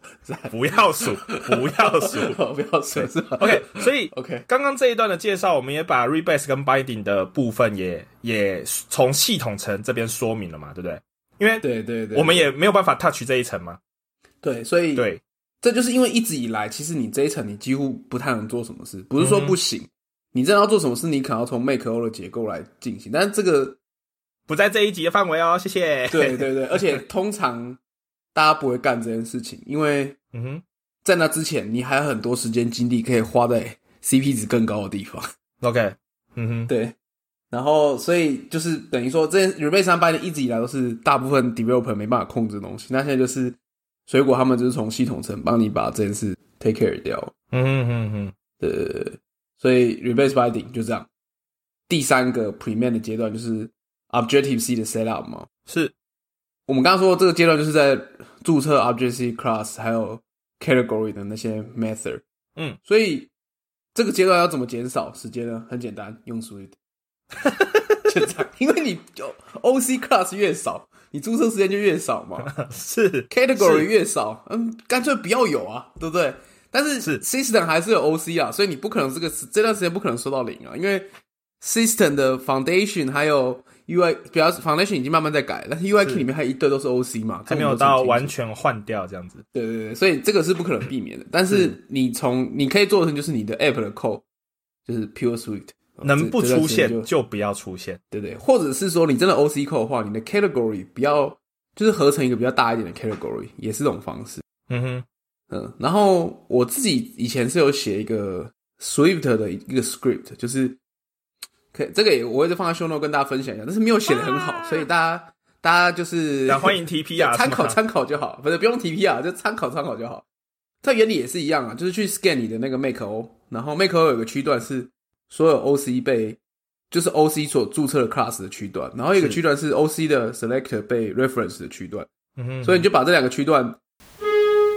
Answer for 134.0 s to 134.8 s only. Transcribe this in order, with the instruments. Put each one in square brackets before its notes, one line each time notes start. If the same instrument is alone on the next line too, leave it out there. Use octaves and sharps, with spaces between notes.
[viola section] G#4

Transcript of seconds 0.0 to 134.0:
三， 不要数，不要数。不要数是吧 OK，所以 OK，刚刚这一段的介绍，我们也把 rebase 跟 binding 的部分也也从系统层这边说明了嘛，对不对？因为对对对，我们也没有办法 touch 这一层嘛。对，所以对，这就是因为一直以来，其实你这一层你几乎不太能做什么事，不是说不行，你真的要做什么事，你可能要从 Make O 的结构来进行。但是这个，不在这一集的范围哦，谢谢。对对对，而且 通常大家不会干这件事情，因为嗯哼 在那之前，你还有很多时间精力可以花在 CP 值更高的地方。，OK，嗯哼，对，然后所以就是等于说，这 Rebase 三八一直以来都是大部分 developer 没办法控制的东西，那现在就是 水果他们就是从系统层帮你把这件事 take care 掉。嗯嗯嗯哼，呃，所以 rebase binding 就这样。第三个 pre-man 的阶段就是 Objective C 的 setup 嘛。是我们刚刚说这个阶段就是在 注册 Objective C class 还有 category 的那些 method。嗯，所以这个阶段要怎么减少时间呢？很简单，用 Swift。就这样，因为你就 OC class 越少，你注册时间就越少嘛。是 category 越少，嗯，干脆不要有啊，对不对？但是是 system 还是有 OC 啊，所以你不可能这个这段时间不可能收到零啊，因为 system 的 foundation 还有 UI 比较 Foundation 已经慢慢在改，但是 UI 是 key 里面还有一堆都是 OC 嘛，还没有到完全换掉这样子。对对对，所以这个是不可能避免的。但是你从你可以做成就是你的 App 的 code 就是 Pure Swift，哦能不出现就不要出现。对对，或者是说你真的 OC code 的话，你的 category 不要 就是合成一个比较大一点的 category，也是这种方式。嗯哼，嗯，然后我自己以前是有写一个 Swift 的一个 script，就是 可以这个也我会再放在 show note 跟大家分享一下，但是没有写的很好，所以大家大家就是欢迎 TP 啊，参考参考就好，不是不用 TP 啊，就参考参考就好。它原理也是一样啊，就是去 scan 你的那个 make O，然后 make O 有个区段是 所有 OC 被 就是 OC 所注册的 class 的区段，然后一个区段是 OC 的 selector 被 reference 的区段，嗯哼，所以你就把这两个区段